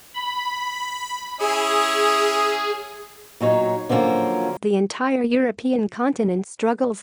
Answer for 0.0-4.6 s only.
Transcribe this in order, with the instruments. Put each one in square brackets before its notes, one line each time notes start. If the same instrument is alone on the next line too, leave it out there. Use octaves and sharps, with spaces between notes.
[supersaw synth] B5
[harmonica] C#4 E4 D#6 [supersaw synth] G#4
[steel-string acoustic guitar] A#2 F#3 D#4 C#5
D3 F3 F#3 A#3 C#4